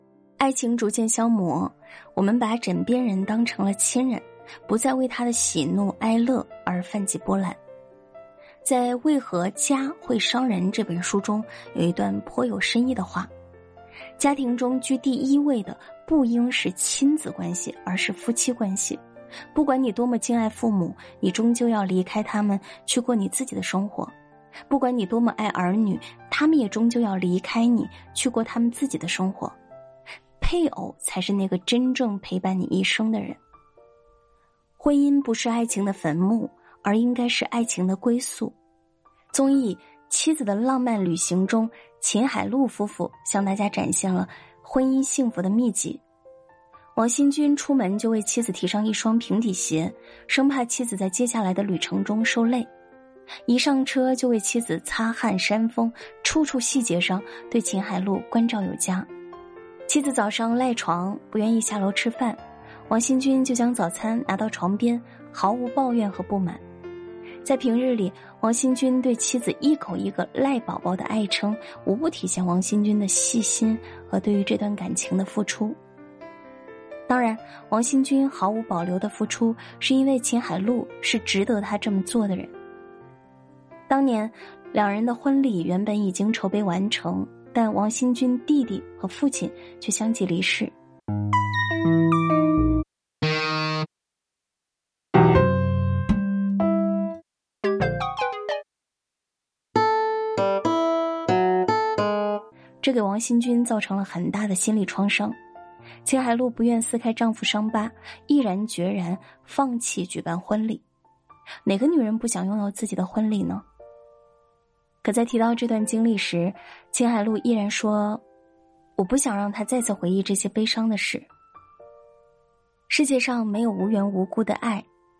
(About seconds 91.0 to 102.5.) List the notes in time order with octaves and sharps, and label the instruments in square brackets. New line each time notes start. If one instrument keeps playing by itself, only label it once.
[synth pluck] G#2
B5
A#6
E4
E3
D6
D#4
A#1
[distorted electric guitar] D#3
[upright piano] B1 E2 G4
[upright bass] F#2 C3 [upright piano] C5
[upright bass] G3
[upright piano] E4
[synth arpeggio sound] G#3 G4 G#6
A#1 A#2 D3 C5 F5 G6
F#5 G5 C#6 D#6
B4 G5 G#5 C6
G#4
D5 D#5 G#5
[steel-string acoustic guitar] A4
G3
E4
F#3
A4
G#3